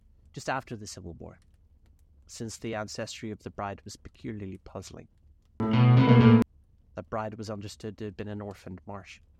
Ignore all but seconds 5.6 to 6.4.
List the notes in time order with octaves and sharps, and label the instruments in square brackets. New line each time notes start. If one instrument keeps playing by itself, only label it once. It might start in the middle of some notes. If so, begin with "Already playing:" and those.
Already playing: [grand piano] A2 A3
[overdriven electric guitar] B2
[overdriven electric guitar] C3 [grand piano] B3
[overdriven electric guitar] B2 [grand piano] A#3
[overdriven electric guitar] A#2 [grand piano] A3